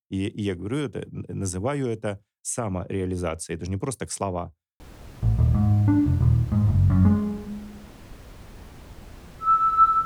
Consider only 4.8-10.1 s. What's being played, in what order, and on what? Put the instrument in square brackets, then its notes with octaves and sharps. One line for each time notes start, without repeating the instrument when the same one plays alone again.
[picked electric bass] A1
D#1
G#2
D4
F1
D#1
G#2
F#1
F#2
G#3
[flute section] E6